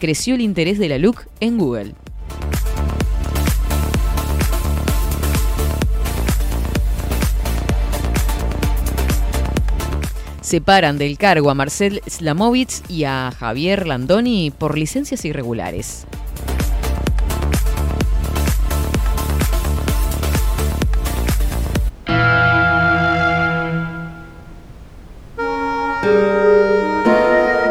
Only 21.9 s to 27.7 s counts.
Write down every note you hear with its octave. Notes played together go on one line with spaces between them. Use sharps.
F2 A#2 E3 F5
C#4 A#4
G3 G#4
D#4
A3 B3 F4 D#5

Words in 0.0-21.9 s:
Creció el interés de la LUC en Google. Separan del cargo a Marcel Slamovitz y a Javier Landoni por licencias irregulares.